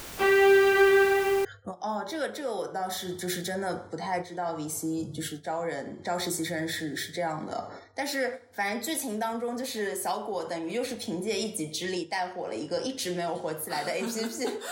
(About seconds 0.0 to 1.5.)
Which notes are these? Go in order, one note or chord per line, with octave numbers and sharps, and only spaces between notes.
G4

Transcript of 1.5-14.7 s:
哦，这个这个我倒是就是真的不太知道 VC 就是招人招实习生是是这样的，但是反正剧情当中就是小果等于又是凭借一己之力带火了一个一直没有火起来的 APP，